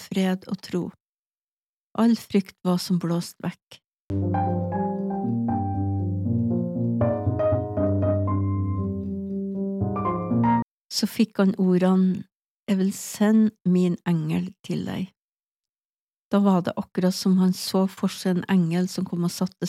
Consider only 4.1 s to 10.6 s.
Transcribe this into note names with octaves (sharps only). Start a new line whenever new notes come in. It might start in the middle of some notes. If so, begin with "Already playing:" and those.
Already playing: G2
F3
G5
F3
G3 G#5
G3
G5
A#2
G2 G5
G2
F3
A#2
F3
A#2
G#2 D5
G#2
D#5
G#2
G2 D#5
G2 D#5
G2 C6
F2
G3
G3
G3
G3
G#2
D6
F3 C6
A#2
A#5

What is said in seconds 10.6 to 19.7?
Så fikk han ordene jeg vil sende min engel til deg. Da var det akkurat som han så for seg en engel som kom og satte